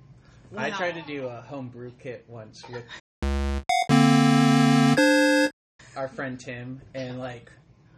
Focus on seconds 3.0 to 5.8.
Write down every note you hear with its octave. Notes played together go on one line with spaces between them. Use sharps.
C#2
F5 F#5
D3 A#3 C4
D4 C5 G#6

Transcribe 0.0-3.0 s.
I Wow. tried to do a home brew kit once with